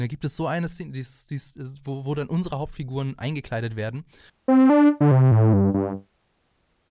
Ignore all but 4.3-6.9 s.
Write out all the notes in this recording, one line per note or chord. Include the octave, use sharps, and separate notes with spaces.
C4
D4
D3
C3
A2
G2
G2